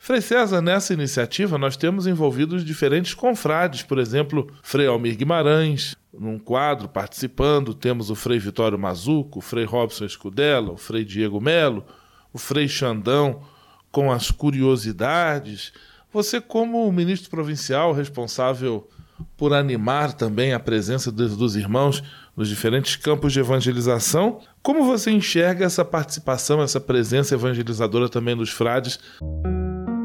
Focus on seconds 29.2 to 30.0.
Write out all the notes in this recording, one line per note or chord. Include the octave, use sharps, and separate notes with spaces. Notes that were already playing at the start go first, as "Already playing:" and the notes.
Already playing: D#2
F#3
A#3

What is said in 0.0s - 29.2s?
Frei César, nessa iniciativa nós temos envolvidos diferentes confrades, por exemplo, Frei Almir Guimarães, num quadro participando, temos o Frei Vitório Mazuco, o Frei Robson Escudella, o Frei Diego Melo, o Frei Xandão com as curiosidades. Você, como ministro provincial responsável por animar também a presença dos, irmãos nos diferentes campos de evangelização. Como você enxerga essa participação, essa presença evangelizadora também dos frades